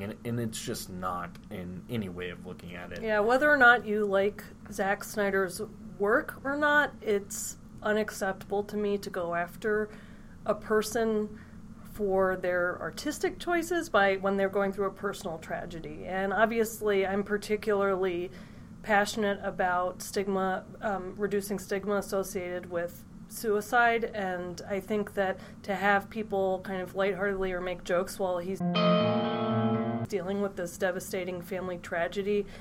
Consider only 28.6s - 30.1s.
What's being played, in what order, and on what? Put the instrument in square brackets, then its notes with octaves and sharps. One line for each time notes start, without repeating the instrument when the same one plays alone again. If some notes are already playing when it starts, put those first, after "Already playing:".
Already playing: [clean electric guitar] F3
A3 D#5
A#2
A3
A#2
A#2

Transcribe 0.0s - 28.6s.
and, and it's just not in any way of looking at it. Yeah, whether or not you like Zack Snyder's work or not, it's unacceptable to me to go after a person for their artistic choices by when they're going through a personal tragedy. And obviously, I'm particularly passionate about stigma, um, reducing stigma associated with suicide. And I think that to have people kind of lightheartedly or make jokes while he's